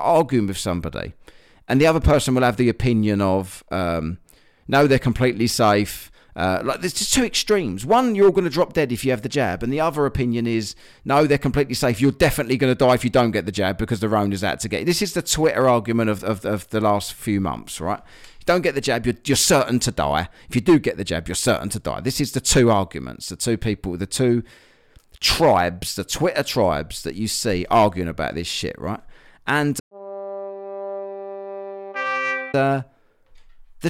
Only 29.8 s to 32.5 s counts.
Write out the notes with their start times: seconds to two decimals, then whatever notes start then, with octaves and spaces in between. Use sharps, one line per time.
29.94 G3
31.95 C4 G4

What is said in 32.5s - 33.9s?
uh, the